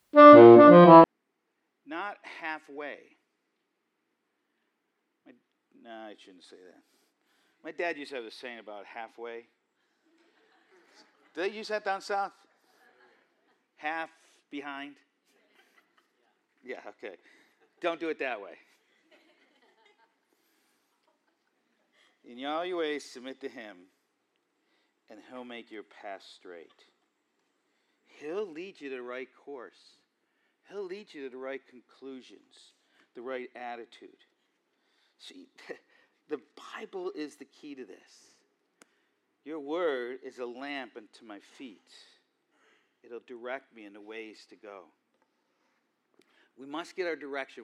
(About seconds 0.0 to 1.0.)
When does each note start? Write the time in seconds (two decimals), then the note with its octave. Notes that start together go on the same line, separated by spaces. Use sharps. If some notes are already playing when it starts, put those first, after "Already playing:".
0.16 D4
0.34 A#2
0.57 D4
0.69 F3
0.85 E3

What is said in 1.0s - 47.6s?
not halfway. No, I shouldn't say that. My dad used to have a saying about halfway. Do they use that down south? Half behind? Yeah, okay. Don't do it that way. In all your ways, submit to him and He'll make your path straight. He'll lead you to the right course. He'll lead you to the right conclusions, the right attitude. See, the Bible is the key to this. Your word is a lamp unto my feet, it'll direct me in the ways to go. We must get our direction.